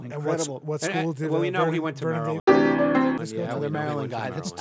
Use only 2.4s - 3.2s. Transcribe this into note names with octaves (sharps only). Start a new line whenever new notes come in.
D2 C3 E3 D4 G4
D4
C4